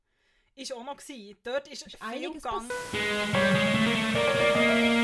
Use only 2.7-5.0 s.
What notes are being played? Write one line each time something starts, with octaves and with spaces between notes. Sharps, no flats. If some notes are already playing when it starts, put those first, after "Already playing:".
Already playing: B4
G#3
G3 C#5
G#3
G#3
A3
A#3
A3
A#3 D5
C#5
A#3 D5
A#3 D#5
E5
E5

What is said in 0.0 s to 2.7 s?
ist auch noch gewesen. Dort ist, ist viel gegangen.